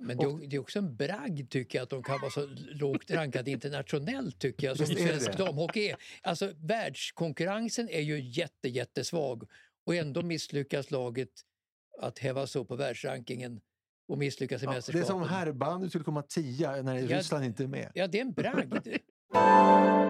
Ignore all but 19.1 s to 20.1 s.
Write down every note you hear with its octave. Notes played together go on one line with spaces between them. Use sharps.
G3 A3 B3 D4 E4 C5 A5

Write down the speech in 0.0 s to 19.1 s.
Men det Och- det är också en bragd tycker jag att de kan vara så lågt rankade internationellt tycker jag som svensk damhockey är. Alltså världskonkurrensen är ju jätte, jättesvag och ändå misslyckas laget att hävas upp på världsrankingen och misslyckas i ja, det är som herrbandy skulle komma tia när Ja. Ryssland inte är med. Ja, det är en bragd.